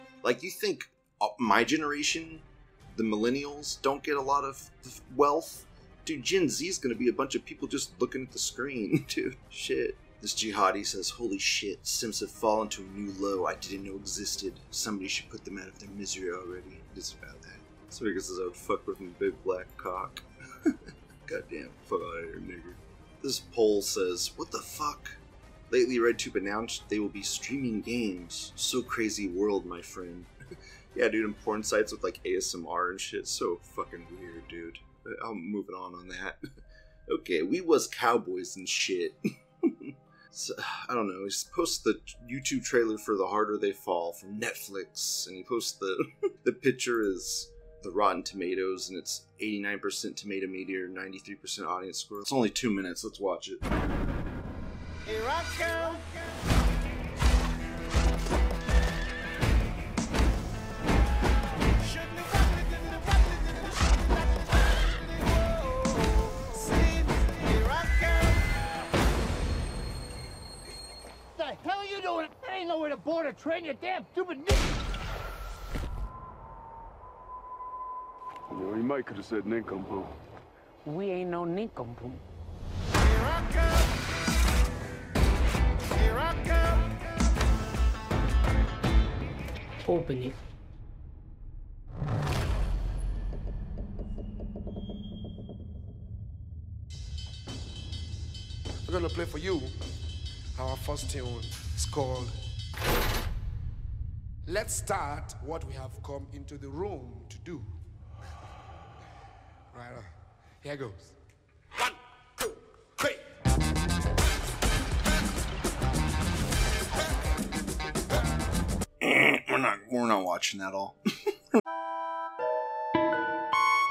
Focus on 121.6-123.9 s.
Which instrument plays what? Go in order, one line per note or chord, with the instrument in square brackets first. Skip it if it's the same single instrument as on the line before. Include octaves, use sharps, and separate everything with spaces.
[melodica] E4 G5
[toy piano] B4 C#5 D#5 [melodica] A5
[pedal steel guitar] E4 [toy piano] D#5
[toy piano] A#4 D5 [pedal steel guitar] F#6
[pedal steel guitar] C6 [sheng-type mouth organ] C#6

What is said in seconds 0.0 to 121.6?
Like, you think uh, my generation, the millennials, don't get a lot of wealth? Dude, Gen Z is gonna be a bunch of people just looking at the screen, dude. Shit. This jihadi says, Holy shit, Sims have fallen to a new low I didn't know existed. Somebody should put them out of their misery already. It's about that. So guess I would fuck with my big black cock. Goddamn, fuck out of here, nigger. This poll says, What the fuck? Lately, RedTube announced they will be streaming games. So crazy world, my friend. yeah, dude, and porn sites with like ASMR and shit. So fucking weird, dude. Uh, I'm moving on on that. okay, we was cowboys and shit. so, I don't know. He posts the YouTube trailer for The Harder They Fall from Netflix, and he posts the the picture is the Rotten Tomatoes, and it's 89% tomato meter, 93% audience score. It's only two minutes. Let's watch it. Here I come. The hell are you doing? I ain't nowhere to board a train, you damn stupid. You know, he might could have said nincompoop. We ain't no nincompoop. Here I come. Here I come. Open it. We're gonna play for you our first tune. It's called Let's Start What We Have Come Into the Room to Do. Right on. Here goes. One, two, three. we're not we're not watching that all. we're